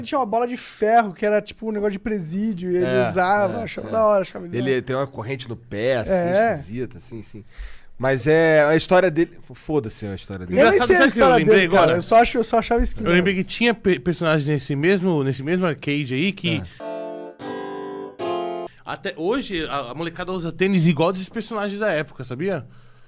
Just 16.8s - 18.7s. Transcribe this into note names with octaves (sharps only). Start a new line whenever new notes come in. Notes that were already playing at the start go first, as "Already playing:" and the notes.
Already playing: F3 A3 D4
F2 D3 G3 B3
F3 A3 C4 F4 G#4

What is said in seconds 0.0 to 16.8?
ele tinha uma bola de ferro, que era tipo um negócio de presídio, e ele É, usava, é, achava é. da hora, achava Ele tem uma corrente no pé, assim, É. esquisita, assim, sim. Mas é a história dele. Foda-se a história dele. Eu Engraçado, sabe o que eu lembrei dele, agora? Eu só, acho, eu só achava skin. Eu lembrei que tinha pe- personagens nesse mesmo, nesse mesmo arcade aí que É.